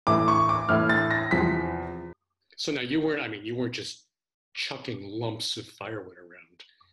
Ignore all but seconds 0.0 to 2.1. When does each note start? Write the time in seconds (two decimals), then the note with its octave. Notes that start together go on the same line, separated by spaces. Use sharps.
0.07 A2 E3 A3 D6
0.28 C#6
0.49 D6
0.69 A2 E3 A3 F6
0.89 A6
1.11 A#6
1.31 E2 C3 F3 B6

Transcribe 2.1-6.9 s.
So now you weren't, I mean, you weren't just chucking lumps of firewood around.